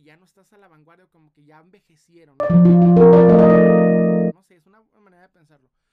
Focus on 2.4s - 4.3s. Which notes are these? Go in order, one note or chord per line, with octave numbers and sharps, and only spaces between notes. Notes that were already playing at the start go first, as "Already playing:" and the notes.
Already playing: D5
F3
F4
F4
C4 A#4
F4 D5
A3 D#5
D#5
D#4 D5